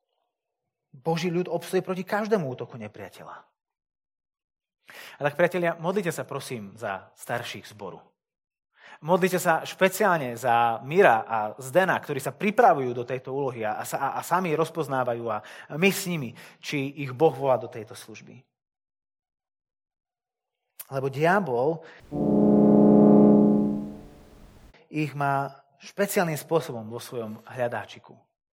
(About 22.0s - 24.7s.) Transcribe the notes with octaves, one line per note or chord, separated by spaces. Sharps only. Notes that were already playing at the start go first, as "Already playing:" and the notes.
D#2 D3 F3 G#3